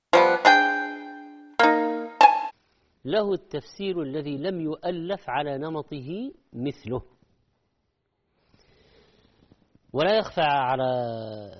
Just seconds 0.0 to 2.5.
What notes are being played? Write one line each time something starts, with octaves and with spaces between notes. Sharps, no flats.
F3 G3 B3
D4 G#4 G5
A#3 D#4
G#5 A5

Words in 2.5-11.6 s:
له التفسير الذي لم يؤلف على نمطه مثله. ولا يخفى على